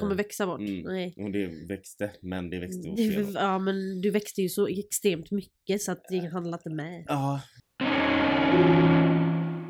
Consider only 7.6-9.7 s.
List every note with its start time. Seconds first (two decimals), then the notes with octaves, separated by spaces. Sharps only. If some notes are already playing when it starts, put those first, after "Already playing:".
7.81 C4 C#4 D#4
8.51 E3 F4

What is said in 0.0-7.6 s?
kommer eh, växa bort. mm. Nej. och det växte, men det växte åt fel. Ja men du växte ju så extremt mycket så att det handlar inte med. Ja,